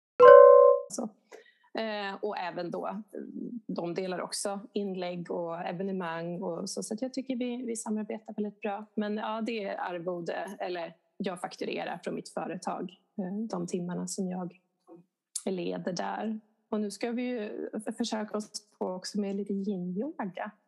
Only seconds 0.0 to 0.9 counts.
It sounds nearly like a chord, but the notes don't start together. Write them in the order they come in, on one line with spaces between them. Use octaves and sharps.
B4 C6 D5 C#5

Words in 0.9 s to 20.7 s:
Så. Eh, och även då, de delar också inlägg och evenemang. Och så, så jag tycker vi, vi samarbetar väldigt bra. Men ja, det är arvode, eller jag fakturerar från mitt företag eh, de timmarna som jag leder där. Och nu ska vi ju försöka oss på också med lite yin-yoga.